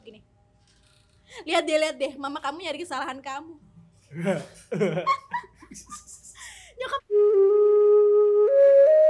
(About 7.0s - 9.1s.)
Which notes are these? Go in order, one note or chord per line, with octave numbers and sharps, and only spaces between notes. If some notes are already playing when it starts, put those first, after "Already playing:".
G#4
A4
G4
G#4
C#5
D#5